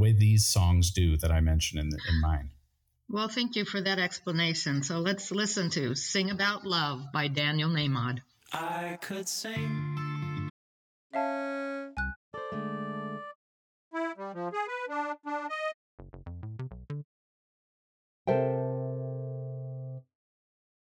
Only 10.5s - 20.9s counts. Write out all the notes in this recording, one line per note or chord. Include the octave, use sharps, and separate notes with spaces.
C#4 E5 F5 A5
C2 G#5 F#6
A4 C5 D5
D3 G#3 A3
E4
G3
F3
G#4
B4
D4
D4
D#5
F#1
F#1
F2
A2
C3
B1
D3
C3 A4 A#4 C5 E5 G5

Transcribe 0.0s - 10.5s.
way these songs do that I mentioned in the, in mine. Well, thank you for that explanation. So let's listen to Sing About Love by Daniel Nahmod. I could sing